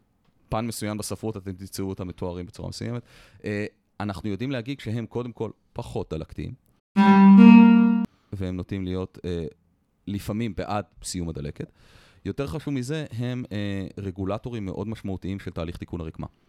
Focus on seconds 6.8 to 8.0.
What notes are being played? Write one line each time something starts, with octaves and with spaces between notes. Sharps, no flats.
G3
A#3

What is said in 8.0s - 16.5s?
והם נוטים להיות לפעמים בעד סיום הדלקת. יותר חשוב מזה, הם רגולטורים מאוד משמעותיים של תהליך תיקון הרקמה.